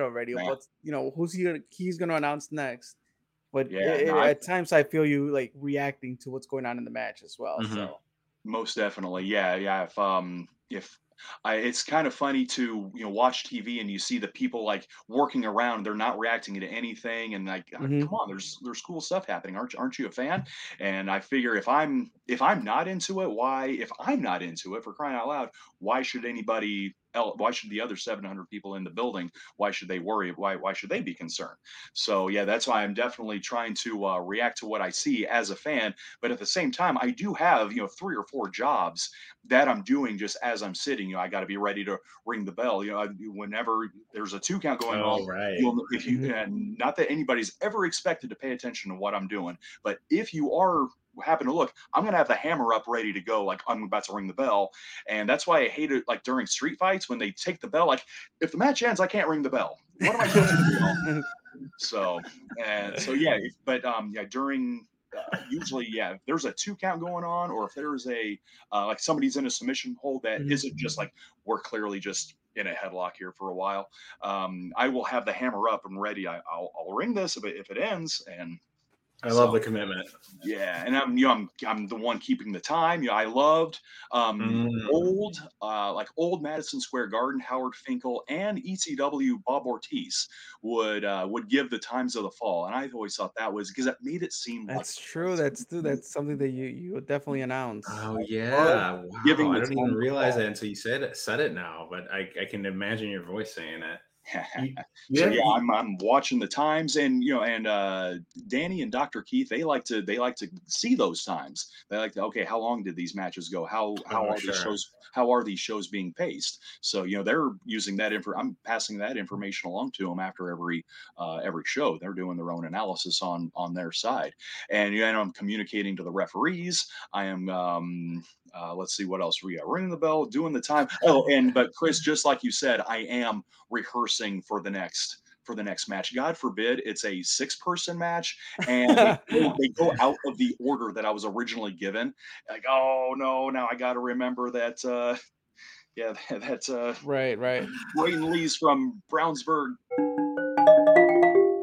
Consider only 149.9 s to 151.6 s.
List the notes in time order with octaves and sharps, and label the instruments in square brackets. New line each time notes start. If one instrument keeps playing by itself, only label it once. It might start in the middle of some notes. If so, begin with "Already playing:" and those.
Already playing: [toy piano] B4 G5
D4
D4
C5
D4 G#5
D#5
D4
D#5
F4 F5
G5
F4
F5
G4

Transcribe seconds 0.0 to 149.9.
already? Yeah. What's you know who's he gonna, he's going to announce next? But Yeah, i- no, i- I- at times I feel you like reacting to what's going on in the match as well. Mhm. So most definitely. Yeah, yeah. If um, if I, it's kind of funny to you know watch TV and you see the people like working around, they're not reacting to anything, and like, Mhm. come on, there's there's cool stuff happening, aren't aren't you a fan? And I figure if I'm if I'm not into it, why? If I'm not into it, for crying out loud, why should anybody? Else Why should the other 700 people in the building? Why should they worry? Why why should they be concerned? So yeah, that's why I'm definitely trying to uh, react to what I see as a fan. But at the same time, I do have you know three or four jobs that I'm doing just as I'm sitting. You know, I got to be ready to ring the bell. You know, I- whenever there's a two count going on, right. you'll if you Mhm. and not that anybody's ever expected to pay attention to what I'm doing, but if you are happen to look, I'm gonna have the hammer up ready to go, like I'm about to ring the bell. And that's why I hate it like during street fights when they take the bell, like if the match ends, I can't ring the bell. What am I supposed to do? So and so yeah, but um yeah, during uh, usually yeah, if there's a two count going on, or if there's a uh, like somebody's in a submission hold that Mhm. not just like we're clearly just in a headlock here for a while. Um, I will have the hammer up and ready. I, I'll, I'll ring this if it, if it ends, and I love So- the commitment. Yeah, and I'm you know I'm I'm the one keeping the time. You know, I loved um, Mm. old uh, like old Madison Square Garden. Howard Finkel and ECW Bob Artese would uh, would give the times of the fall, and I always thought that was because it made it seem That's like true. That's true. That's something that you you would definitely announce. Oh yeah, wow. giving I the don't even realize that until you said it. Said it now, but I, I can imagine your voice saying it. You- So yeah, yeah, I'm, I'm watching the times, and you know, and uh, Danny and Dr. Keith, they like to they like to see those times. They like to okay, how long did these matches go? How how Oh, are these shows? How are these shows being paced? So you know, they're using that info. I'm passing that information along to them after every uh, every show. They're doing their own analysis on on their side, and you know, I'm communicating to the referees. I am. Um, uh, let's see what else we got. Ringing the bell, doing the time. Oh, and but Chris, just like you said, I am rehearsing for the next for the next match. God forbid it's a six person match and they, go, they go out of the order that I was originally given. Like, oh no, now I got to remember that. Uh, yeah, that's uh, Right, right. Braden Lee's from Brownsburg,